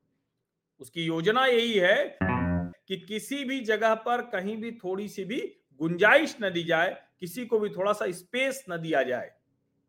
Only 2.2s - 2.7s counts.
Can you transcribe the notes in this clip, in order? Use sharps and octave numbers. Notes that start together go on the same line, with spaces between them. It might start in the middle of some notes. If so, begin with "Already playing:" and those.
F#2
B2
F2